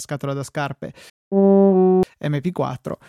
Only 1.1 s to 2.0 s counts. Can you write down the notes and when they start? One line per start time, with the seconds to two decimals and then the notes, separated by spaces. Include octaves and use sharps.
1.32 G3
1.73 F#3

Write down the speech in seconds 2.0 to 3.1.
MP4.